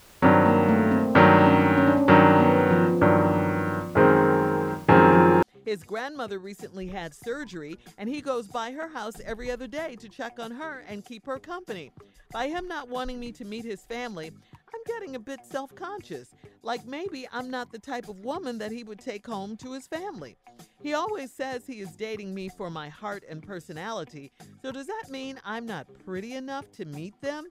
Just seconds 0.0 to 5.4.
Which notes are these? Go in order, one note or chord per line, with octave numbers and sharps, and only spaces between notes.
G2 D#3 F#3 C4
A#3
A3
C4
G2 D#3 F#3 D4
C#4
C#4
D4
C#4
G2 D#3 F#3
B3
F3
G2 D#3 F#3
F#2 D#3 G#3 C4
F#2 D#3 F3 G#3 C4
F3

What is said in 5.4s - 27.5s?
His grandmother recently had surgery, and he goes by her house every other day to check on her and keep her company. By him not wanting me to meet his family, I'm getting a bit self conscious, like maybe I'm not the type of woman that he would take home to his family. He always says he is dating me for my heart and personality, so does that mean I'm not pretty enough to meet them?